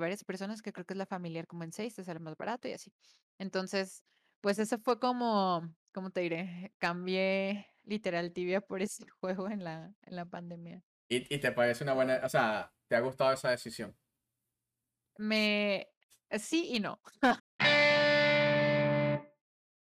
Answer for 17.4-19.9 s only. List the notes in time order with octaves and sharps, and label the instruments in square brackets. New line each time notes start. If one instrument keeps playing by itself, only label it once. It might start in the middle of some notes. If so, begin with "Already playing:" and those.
[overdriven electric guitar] C#2 D4